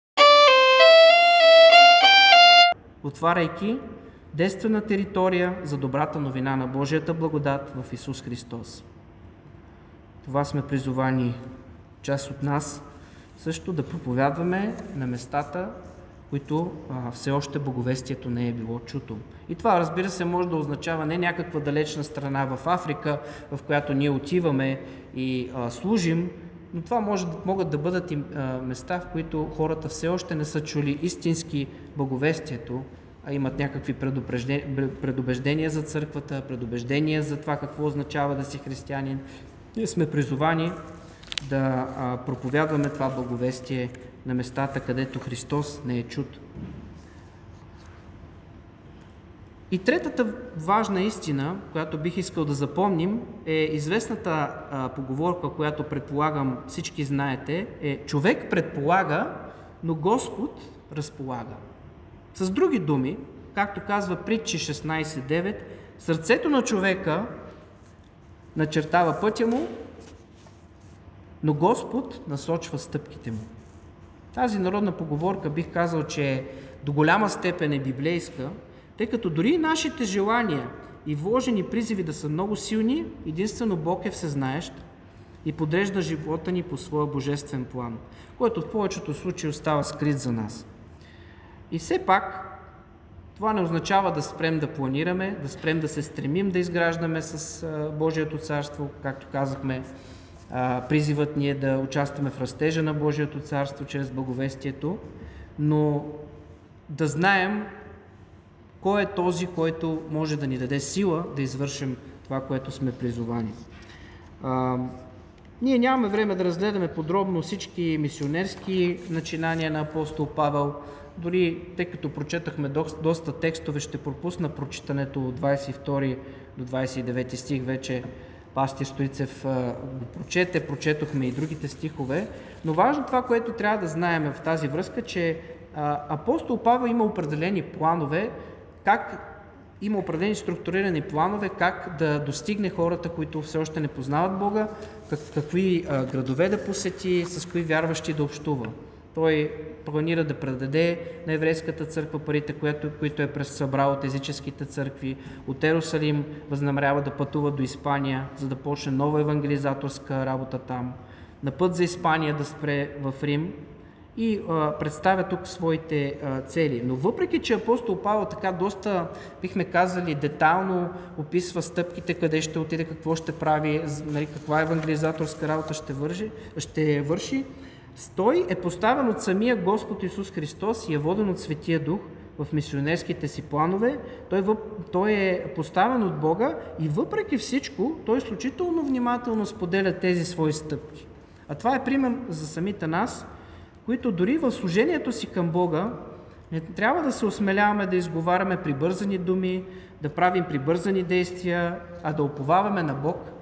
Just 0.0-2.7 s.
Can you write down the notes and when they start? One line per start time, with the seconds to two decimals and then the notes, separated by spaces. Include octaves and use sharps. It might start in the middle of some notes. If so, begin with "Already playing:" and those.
0.17 D5
0.47 C5
0.79 E5
1.10 F5
1.40 E5
1.71 F5
2.02 G5
2.32 F5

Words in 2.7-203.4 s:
отваряйки действена територия за добрата новина на Божията благодат в Исус Христос. Това сме призовани част от нас също да проповядваме на местата, които а, все още боговестието не е било чуто. И това, разбира се, може да означава не някаква далечна страна в Африка, в която ние отиваме и а, служим, но това може, могат да бъдат и а, места, в които хората все още не са чули истински боговестието, имат някакви предубеждения за църквата, предубеждения за това какво означава да си християнин. Ние сме призовани да проповядваме това благовестие на местата, където Христос не е чут. И третата важна истина, която бих искал да запомним, е известната а, поговорка, която предполагам всички знаете, е човек предполага, но Господ разполага. С други думи, както казва Притчи 16.9, сърцето на човека начертава пътя му, но Господ насочва стъпките му. Тази народна поговорка бих казал, че до голяма степен е библейска, тъй като дори нашите желания и вложени призиви да са много силни, единствено Бог е всезнаещ и подрежда живота ни по своя божествен план, който в повечето случаи остава скрит за нас. И все пак, това не означава да спрем да планираме, да спрем да се стремим да изграждаме с Божието царство, както казахме, призивът ни е да участваме в растежа на Божието царство чрез благовестието, но да знаем кой е този, който може да ни даде сила да извършим това, което сме призовани. Ние нямаме време да разгледаме подробно всички мисионерски начинания на апостол Павел. Дори тъй като прочетахме доста текстове, ще пропусна прочитането от 22 до 29 стих. Вече Пастир Стоицев го прочете, прочетохме и другите стихове, но важно това, което трябва да знаем в тази връзка, че апостол Павел има определени планове, как има определени структурирани планове как да достигне хората, които все още не познават Бога, как, какви градове да посети, с кои вярващи да общува. Той планира да предаде на еврейската църква парите, които, които е събрал от езическите църкви. От Ерусалим възнамерява да пътува до Испания, за да почне нова евангелизаторска работа там. На път за Испания да спре в Рим и а, представя тук своите а, цели. Но въпреки, че апостол Павел така доста, бихме казали, детално описва стъпките, къде ще отиде, какво ще прави, нали, каква евангелизаторска работа ще, вържи, ще върши, той е поставен от самия Господ Исус Христос и е воден от Светия Дух в мисионерските си планове. Той, въп, той е поставен от Бога и въпреки всичко, той изключително внимателно споделя тези свои стъпки. А това е пример за самите нас, които дори в служението си към Бога не трябва да се осмеляваме да изговаряме прибързани думи, да правим прибързани действия, а да оповаваме на Бог